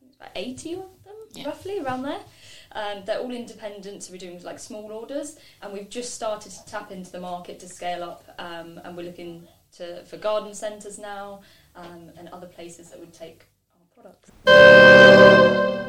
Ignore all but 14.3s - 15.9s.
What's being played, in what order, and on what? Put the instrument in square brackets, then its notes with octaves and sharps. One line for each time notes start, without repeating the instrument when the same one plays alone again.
[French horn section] D#2 B2 G3 [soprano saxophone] C5 [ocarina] D5